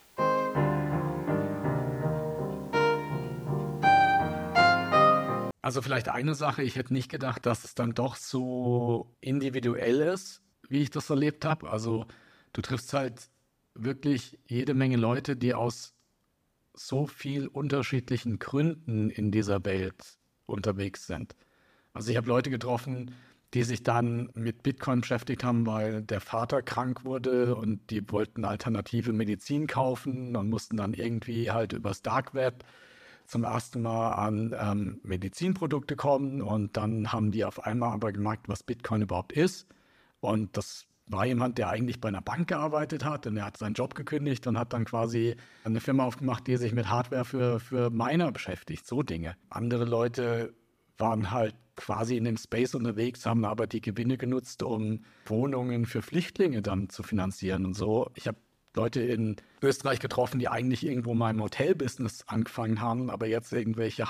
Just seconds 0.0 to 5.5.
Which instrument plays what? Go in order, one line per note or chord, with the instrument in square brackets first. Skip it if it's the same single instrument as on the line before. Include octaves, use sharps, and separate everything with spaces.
[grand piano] D#3 G#3 C4 [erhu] C5
[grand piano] D2 D3 G3 D4 F4
D#2 D3 F3
G#2 D#3 G3 D4
D2 C3 D#3 A#3 D4
D#2 D#3 A#3 D#4 A#4
D2 D3 G3 C4
[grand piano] D3 G#3 D4 F4 [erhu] A#4
[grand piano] D2 C3 F3 A#3
D2 D3 G3 A#3 F4
[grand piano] G#2 F3 G#3 D4 [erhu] G5
[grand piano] F2 D#3 A#3 D#4
[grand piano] G#2 F3 G#3 C4 F4 [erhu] F5
[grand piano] D3 G3 C4 G4 [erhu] D#5
[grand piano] A#2 G3 C4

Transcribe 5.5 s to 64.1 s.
Also vielleicht eine Sache, ich hätte nicht gedacht, dass es dann doch so individuell ist, wie ich das erlebt habe. Also du triffst halt wirklich jede Menge Leute, die aus so viel unterschiedlichen Gründen in dieser Welt unterwegs sind. Also ich habe Leute getroffen, die sich dann mit Bitcoin beschäftigt haben, weil der Vater krank wurde und die wollten alternative Medizin kaufen und mussten dann irgendwie halt übers Dark Web zum ersten Mal an ähm, Medizinprodukte kommen und dann haben die auf einmal aber gemerkt, was Bitcoin überhaupt ist. Und das war jemand, der eigentlich bei einer Bank gearbeitet hat und er hat seinen Job gekündigt und hat dann quasi eine Firma aufgemacht, die sich mit Hardware für, für Miner beschäftigt, so Dinge. Andere Leute waren halt quasi in dem Space unterwegs, haben aber die Gewinne genutzt, um Wohnungen für Flüchtlinge dann zu finanzieren und so. Ich habe Leute in Österreich getroffen, die eigentlich irgendwo mal im Hotelbusiness angefangen haben, aber jetzt irgendwelche